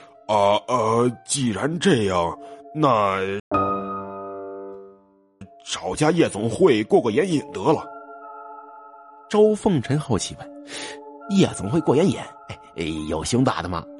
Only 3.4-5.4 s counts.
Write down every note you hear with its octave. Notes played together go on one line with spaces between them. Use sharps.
G2 D#6